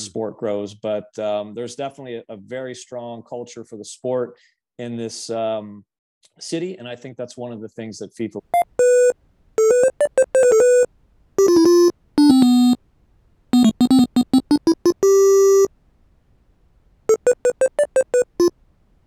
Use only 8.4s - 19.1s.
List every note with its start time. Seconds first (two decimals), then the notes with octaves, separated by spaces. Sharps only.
8.54 F5
8.79 B4
9.58 A4
9.71 B4
9.83 C5
10.01 D5
10.18 C5
10.35 C5
10.43 B4
10.52 A4
10.60 B4
11.38 G4
11.48 F4
11.56 E4
11.65 F4
12.18 D4
12.30 C4
12.42 B3
13.53 B3
13.64 A3
13.81 B3
13.91 C4
13.99 B3
14.16 B3
14.34 C4
14.51 D4
14.67 E4
14.86 F4
15.03 G4
17.09 A4
17.27 B4
17.45 B4
17.61 C5
17.79 D5
17.96 C5
18.14 B4
18.40 F4